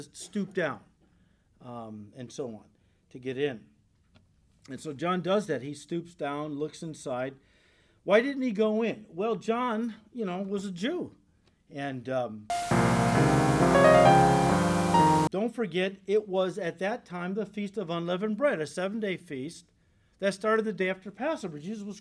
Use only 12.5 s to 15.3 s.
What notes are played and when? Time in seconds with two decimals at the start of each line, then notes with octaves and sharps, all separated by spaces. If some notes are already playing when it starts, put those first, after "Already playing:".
Already playing: F5
12.71 C2 A#2 F3
13.15 C#2 C3 D#3
13.60 C2 C3 F3
13.75 C#5
13.84 D#5
13.94 F5
14.05 C#2 C#3 F3 G5
14.49 G2 F3
14.94 F2 D#3 A#5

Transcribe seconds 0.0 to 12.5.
stoop down um, and so on to get in. And so John does that. He stoops down, looks inside. Why didn't he go in? Well, John, you know, was a Jew. And um,